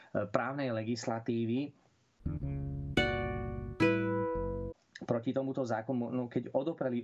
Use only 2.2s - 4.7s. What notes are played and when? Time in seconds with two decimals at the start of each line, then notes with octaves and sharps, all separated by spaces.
2.26 D1 E2 D3
2.40 F1 C#2 C#3
2.97 G1 C#2 A#2 F#4 D5 F#5
3.80 A2 G3 E4 B4
4.35 F#1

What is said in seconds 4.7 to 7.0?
proti tomuto zákonu, no keď odopreli